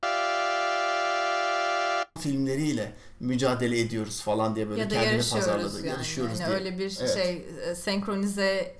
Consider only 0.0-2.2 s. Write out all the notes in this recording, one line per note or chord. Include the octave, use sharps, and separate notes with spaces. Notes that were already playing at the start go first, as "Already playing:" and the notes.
F4 G4 D5 E5 F5